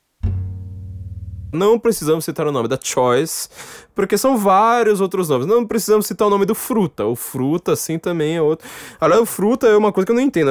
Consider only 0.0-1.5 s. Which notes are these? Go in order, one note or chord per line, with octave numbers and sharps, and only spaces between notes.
D1 F#2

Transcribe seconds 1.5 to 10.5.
Não precisamos citar o nome da Choice, porque são vários outros nomes. Não precisamos citar o nome do Fruta. O Fruta, assim, também é outro. Aliás, o Fruta é uma coisa que eu não entendo.